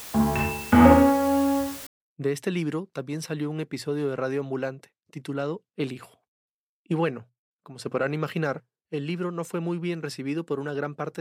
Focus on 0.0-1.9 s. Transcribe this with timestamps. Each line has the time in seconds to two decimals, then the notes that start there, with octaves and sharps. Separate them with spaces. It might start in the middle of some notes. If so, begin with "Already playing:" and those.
0.14 D2
0.36 E7
0.72 E2
0.85 C#4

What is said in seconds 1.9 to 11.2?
De este libro también salió un episodio de Radio Ambulante, titulado El Hijo. Y bueno, como se podrán imaginar, el libro no fue muy bien recibido por una gran parte